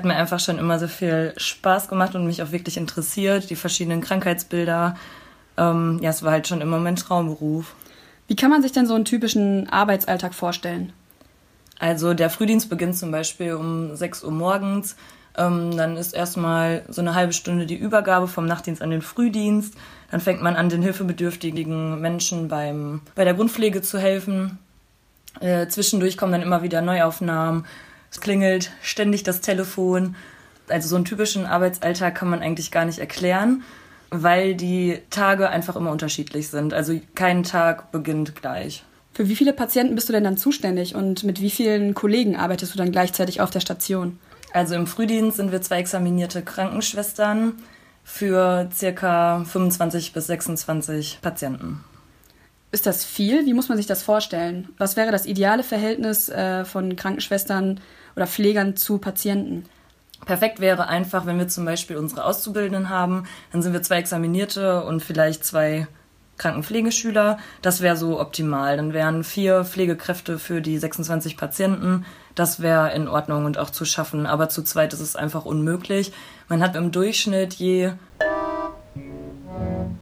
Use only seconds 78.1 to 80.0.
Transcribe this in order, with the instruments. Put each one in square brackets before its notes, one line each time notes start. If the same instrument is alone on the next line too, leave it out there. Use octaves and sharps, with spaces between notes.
[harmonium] D#4 E4 G4 [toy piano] D#5
[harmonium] D2 [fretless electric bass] C#3
[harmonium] E2 F#3
[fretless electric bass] F2 A2